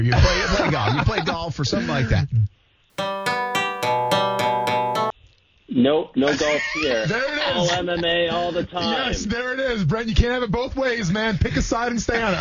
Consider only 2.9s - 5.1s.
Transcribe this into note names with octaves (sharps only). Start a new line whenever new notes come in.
G3
B3
G4
B2
G3
B2
B2
A3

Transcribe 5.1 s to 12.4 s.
Nope, no golf here. there it is. All MMA all the time. Yes, there it is, Brent. You can't have it both ways, man. Pick a side and stay on it.